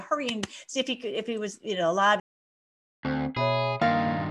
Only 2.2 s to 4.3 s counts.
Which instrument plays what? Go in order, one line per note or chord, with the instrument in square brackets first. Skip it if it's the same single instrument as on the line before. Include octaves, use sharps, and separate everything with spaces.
[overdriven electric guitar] D2 [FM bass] C4
[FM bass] B2 [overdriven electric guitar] G#4 [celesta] C#5 E5 B5
[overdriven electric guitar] G2 D#3 [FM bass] A#3 [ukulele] F5 [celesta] C6 A6 A#6